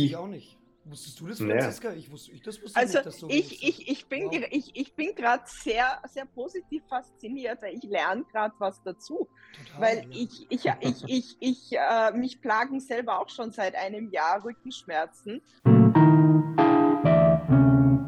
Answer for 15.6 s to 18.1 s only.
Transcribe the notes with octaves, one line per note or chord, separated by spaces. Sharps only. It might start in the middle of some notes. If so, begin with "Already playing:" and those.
A#2 C#3 F#3 A3 A#3
D#3 D#4 E4 A#5
D4 E4 G#4 F5 G5 A5
D2 E3 D5 E5
D2 C3 C#4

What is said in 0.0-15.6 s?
Ich auch nicht. Wusstest du das, Franziska? Ja. Ich wusste, ich, das wusste also nicht, dass so ich, ich, ich bin, wow. ich, ich bin gerade sehr, sehr positiv fasziniert, weil ich lerne gerade was dazu. Total, weil ja. ich, ich, ich, ich, ich, äh, mich plagen selber auch schon seit einem Jahr Rückenschmerzen